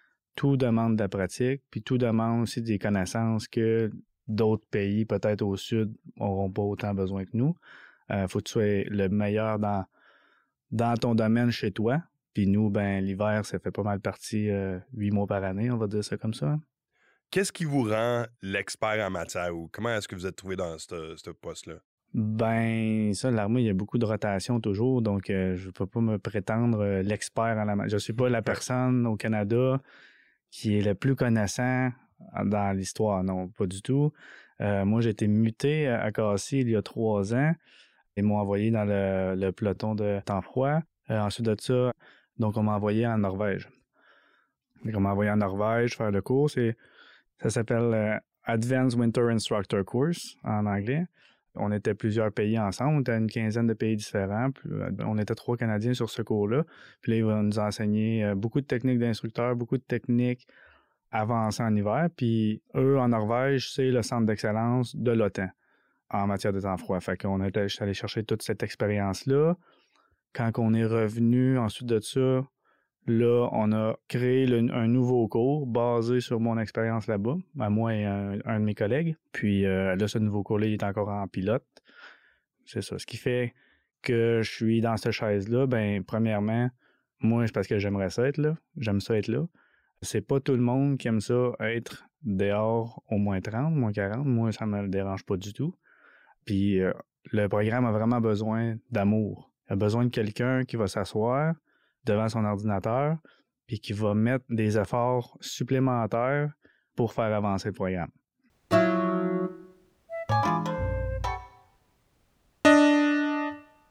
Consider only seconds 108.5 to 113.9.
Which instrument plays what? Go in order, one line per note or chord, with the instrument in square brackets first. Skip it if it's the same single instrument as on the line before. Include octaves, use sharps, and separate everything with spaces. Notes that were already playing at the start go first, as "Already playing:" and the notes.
[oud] F3 F#3 E4
[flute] E5
[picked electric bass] A2 [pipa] C#5 G#5 [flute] D6
[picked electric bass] E3 G#3 D4 [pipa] E4 F4 G#4
[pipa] D3 [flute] C5
[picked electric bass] A#1 F#2
[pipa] G3 A4 C#6 [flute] F#5
[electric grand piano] D4 D#5